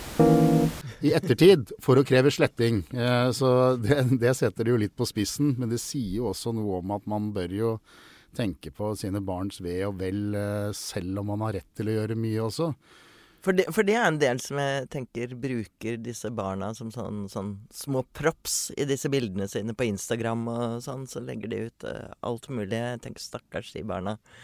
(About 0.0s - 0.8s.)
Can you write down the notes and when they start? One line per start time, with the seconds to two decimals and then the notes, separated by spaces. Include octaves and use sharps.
0.19 D#3 E3 A#3 C#4